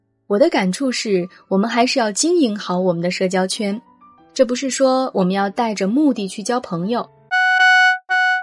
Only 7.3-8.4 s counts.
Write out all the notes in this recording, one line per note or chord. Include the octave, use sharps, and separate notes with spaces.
F#5
F#5
F#5